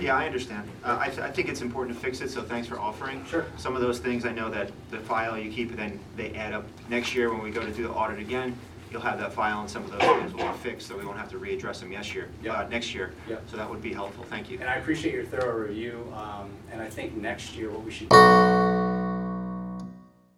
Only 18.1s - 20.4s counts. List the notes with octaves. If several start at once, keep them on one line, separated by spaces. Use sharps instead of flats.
B1 F#4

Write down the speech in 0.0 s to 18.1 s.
Yeah, I understand. Uh, I, th- I think it's important to fix it, so thanks for offering. Sure. Some of those things, I know that the file you keep, and then they add up. Next year, when we go to do the audit again, you'll have that file and some of those things will be fixed, so we won't have to readdress them yes year, Yep. uh, next year. Yep. So that would be helpful, thank you. And I appreciate your thorough review, um, and I think next year what we should